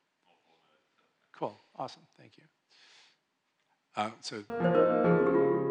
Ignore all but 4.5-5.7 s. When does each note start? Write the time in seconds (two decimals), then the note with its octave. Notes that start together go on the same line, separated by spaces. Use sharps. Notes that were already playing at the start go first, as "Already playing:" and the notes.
Already playing: A#3
4.60 F3 C5
4.75 D#4 A#4
4.89 A#3
5.04 F3 G#4
5.19 C#3 G#4
5.27 G4
5.34 G#3 F4
5.45 G4
5.50 C#3 F4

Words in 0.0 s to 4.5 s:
multiple modes. So. Cool. Awesome. Thank you. Uh, so